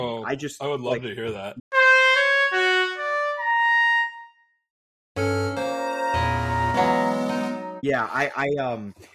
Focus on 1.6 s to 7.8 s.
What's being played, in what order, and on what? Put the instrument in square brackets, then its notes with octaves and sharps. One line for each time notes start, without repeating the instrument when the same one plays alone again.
[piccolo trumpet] C5
C#5
F#4
D5
A#5
[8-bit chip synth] G2 A4 F6 [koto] C#4
[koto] A#3 [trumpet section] F4 C#5 A#5 [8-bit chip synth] C5
[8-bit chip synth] E2 A#2 [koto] E4 D#5
[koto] E3 F#3 [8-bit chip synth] G#3 B3
[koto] D#4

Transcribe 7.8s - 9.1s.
yeah, I, I, um,